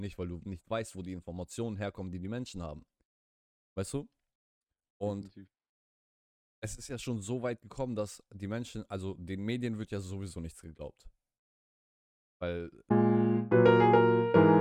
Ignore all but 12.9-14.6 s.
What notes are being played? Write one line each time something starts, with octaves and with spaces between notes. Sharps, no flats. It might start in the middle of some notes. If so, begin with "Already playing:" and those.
Already playing: A#2 G#3
A#2 F#3 B4
A#4
G#4
A#4
G#2 E3 G#3 A#4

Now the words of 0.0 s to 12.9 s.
nicht, weil du nicht weißt, wo die Informationen herkommen, die die Menschen haben. Weißt du? Und Definitiv. Es ist ja schon so weit gekommen, dass die Menschen, also den Medien wird ja sowieso nichts geglaubt. Weil,